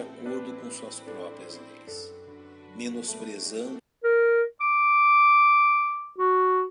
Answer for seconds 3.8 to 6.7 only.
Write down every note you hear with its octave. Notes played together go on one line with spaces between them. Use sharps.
A#4
D6
F#4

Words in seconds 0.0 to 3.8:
acordo com suas próprias leis, menosprezando